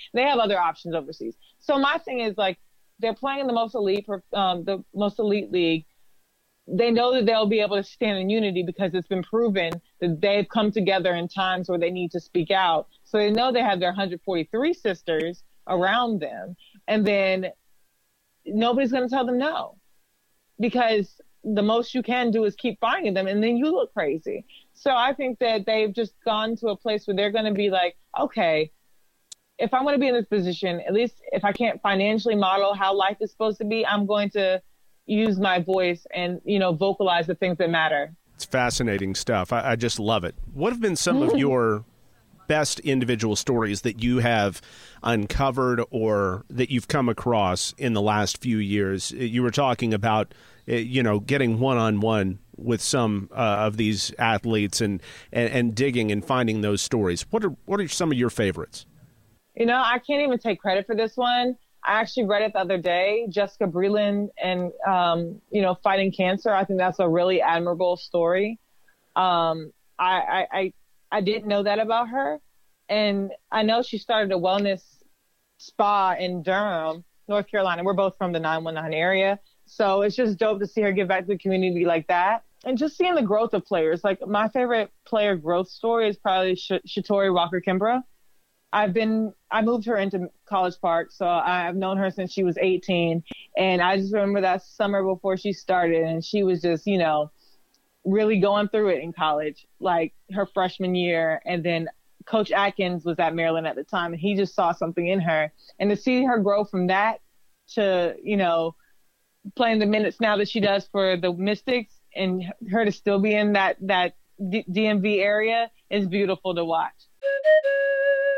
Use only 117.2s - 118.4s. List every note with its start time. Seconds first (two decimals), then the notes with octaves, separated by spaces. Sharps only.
117.23 C#5
117.43 D#5
117.63 C#5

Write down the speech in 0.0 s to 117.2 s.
They have other options overseas. So my thing is like they're playing in the most elite, um, the most elite league. They know that they'll be able to stand in unity because it's been proven that they've come together in times where they need to speak out. So they know they have their 143 sisters around them, and then nobody's going to tell them no because the most you can do is keep finding them and then you look crazy. So I think that they've just gone to a place where they're going to be like, okay, if I'm going to be in this position, at least if I can't financially model how life is supposed to be, I'm going to use my voice and, you know, vocalize the things that matter. It's fascinating stuff. I, I just love it. What have been some of your best individual stories that you have uncovered or that you've come across in the last few years? You were talking about, eh, you know, getting one on one with some uh, of these athletes and, and, and digging and finding those stories. What are what are some of your favorites? You know, I can't even take credit for this one. I actually read it the other day, Jessica Breland and, um, you know, fighting cancer. I think that's a really admirable story. Um, I, I, I didn't know that about her. And I know she started a wellness spa in Durham, North Carolina. We're both from the 919 area. So it's just dope to see her give back to the community like that. And just seeing the growth of players. Like my favorite player growth story is probably Sh- Shatori Walker Kimbrough. I've been I moved her into College Park, so I've known her since she was 18, and I just remember that summer before she started, and she was just you know really going through it in college, like her freshman year, and then Coach Atkins was at Maryland at the time, and he just saw something in her, and to see her grow from that to you know playing the minutes now that she does for the Mystics, and her to still be in that that DMV area is beautiful to watch.